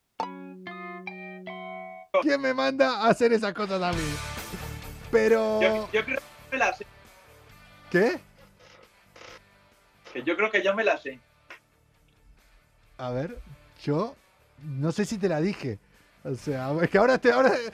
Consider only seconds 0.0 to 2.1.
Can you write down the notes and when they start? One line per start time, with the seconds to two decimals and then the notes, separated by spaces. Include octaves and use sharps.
0.20 F#3 C#4 A5 B5
0.67 F4 D#6
1.07 D#5 G5
1.47 E5 F#5 C6